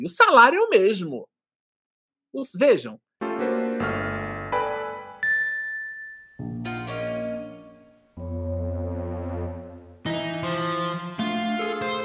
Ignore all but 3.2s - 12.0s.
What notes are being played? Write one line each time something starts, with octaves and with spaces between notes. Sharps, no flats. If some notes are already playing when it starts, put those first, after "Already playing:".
A3 C#4 F4 G4 A4
A#3 D4 F#4 B4 C5
G1 A3 F6
A4 B4 D5 G5 G#5 B5
A6
A#1
D#4 F4 F#5
A#3 C#4 D#5
F2 B3 C#5
E3 D#4 E4
F3
A3 D4 F4
G#4 A4
C5